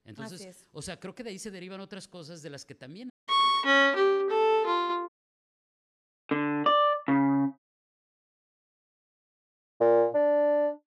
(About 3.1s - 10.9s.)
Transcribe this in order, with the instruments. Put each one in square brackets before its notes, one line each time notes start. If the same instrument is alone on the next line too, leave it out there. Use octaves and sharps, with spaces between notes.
[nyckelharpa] C#6
C#4
G4
A4
F4
[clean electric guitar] D3
D5
C#3
[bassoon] A#2
D4